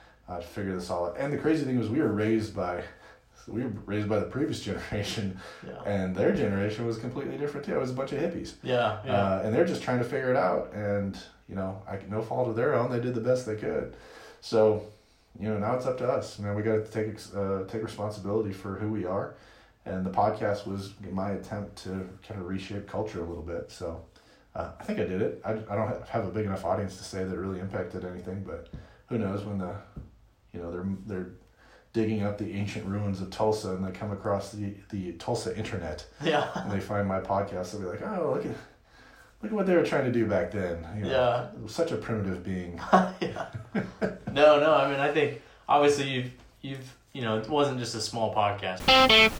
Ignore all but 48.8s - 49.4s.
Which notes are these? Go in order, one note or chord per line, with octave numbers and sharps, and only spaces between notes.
C4
A3